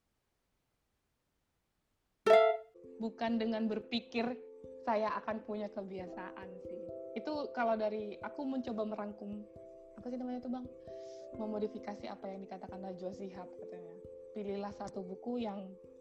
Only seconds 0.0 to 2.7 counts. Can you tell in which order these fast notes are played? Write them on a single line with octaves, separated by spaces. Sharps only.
A4 E5 F5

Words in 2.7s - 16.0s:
bukan dengan berpikir saya akan punya kebiasaan sih itu kalau dari aku mencoba merangkum apa sih namanya itu bang memodifikasi apa yang dikatakan Najwa Shihab katanya pilihlah satu buku yang